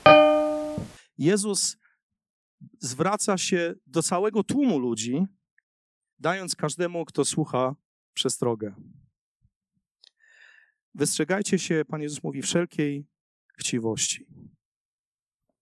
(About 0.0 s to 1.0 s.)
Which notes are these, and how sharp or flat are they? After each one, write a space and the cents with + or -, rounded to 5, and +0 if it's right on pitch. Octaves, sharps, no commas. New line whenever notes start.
D4 +40 D#5 -40 G5 -20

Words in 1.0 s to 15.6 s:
Jezus zwraca się do całego tłumu ludzi, dając każdemu, kto słucha, przestrogę. Wystrzegajcie się, Pan Jezus mówi, wszelkiej chciwości.